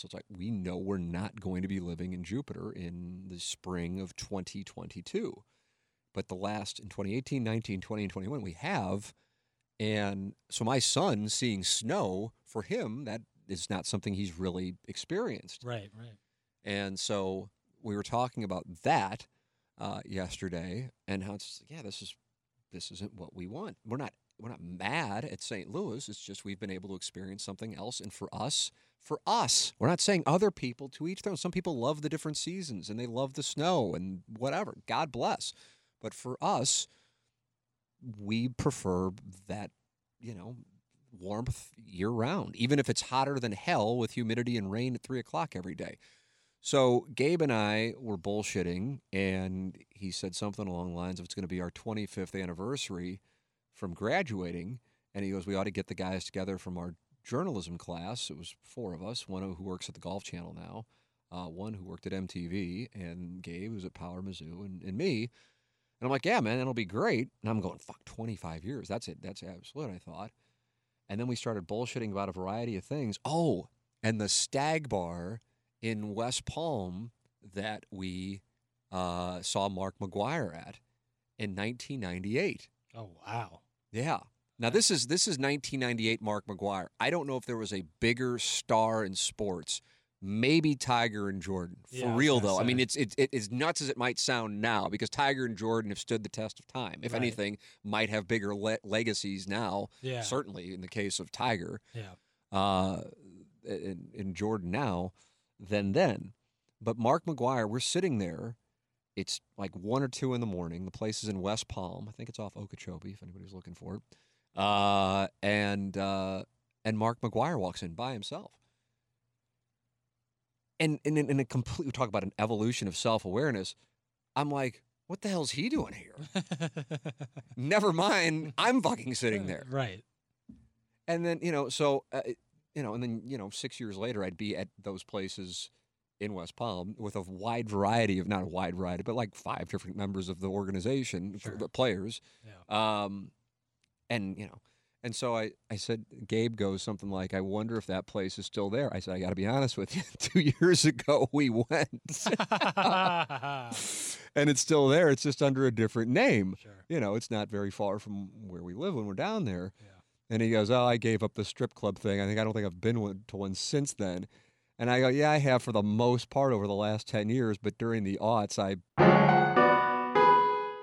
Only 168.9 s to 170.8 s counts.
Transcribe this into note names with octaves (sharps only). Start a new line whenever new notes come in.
D2 F3 F#3 G#3
F#5
B3 F#4 D5
G#4 B4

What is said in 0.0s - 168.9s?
so it's like we know we're not going to be living in Jupiter in the spring of 2022. But the last in 2018, 19, 20, and 21, we have. And so my son seeing snow for him, that is not something he's really experienced. Right. Right. And so we were talking about that uh, yesterday and how it's, yeah, this is this isn't what we want. We're not we're not mad at St. Louis. It's just we've been able to experience something else. And for us, for us, we're not saying other people to each their own. Some people love the different seasons and they love the snow and whatever. God bless. But for us, we prefer that, you know, warmth year round, even if it's hotter than hell with humidity and rain at three o'clock every day. So Gabe and I were bullshitting, and he said something along the lines of it's going to be our 25th anniversary from graduating. And he goes, We ought to get the guys together from our journalism class. It was four of us, one who works at the Golf Channel now, uh, one who worked at MTV, and Gabe, who's at Power Mizzou, and, and me. And I'm like, Yeah, man, it'll be great. And I'm going, Fuck, 25 years. That's it. That's absolute, I thought. And then we started bullshitting about a variety of things. Oh, and the Stag Bar in West Palm that we uh, saw Mark McGwire at in 1998. Oh wow. Yeah. Now this is this is 1998 Mark McGwire. I don't know if there was a bigger star in sports. Maybe Tiger and Jordan. For Yeah, real though. I mean it's it's it, as nuts as it might sound now because Tiger and Jordan have stood the test of time. If Right. anything, might have bigger le- legacies now. Yeah. Certainly in the case of Tiger Yeah. uh, in, in Jordan now than then. But Mark McGwire, we're sitting there. It's like one or two in the morning. The place is in West Palm. I think it's off Okeechobee, if anybody's looking for it. Uh, and uh, and Mark McGwire walks in by himself. And and in, in a complete, we talk about an evolution of self awareness. I'm like, what the hell's he doing here? Never mind, I'm fucking sitting there. Right. And then, you know, so, uh, you know, and then, you know, six years later, I'd be at those places in West Palm with a wide variety of, not a wide variety, but like five different members of the organization, Sure. the players. Yeah. Um, and, you know, and so I, I said, Gabe goes something like, I wonder if that place is still there. I said, I got to be honest with you. Two years ago, we went and it's still there. It's just under a different name. Sure. You know, it's not very far from where we live when we're down there. Yeah. And he goes, "Oh, I gave up the strip club thing. I think I don't think I've been to one since then." And I go, "Yeah, I have for the most part over the last ten years, but during the aughts, I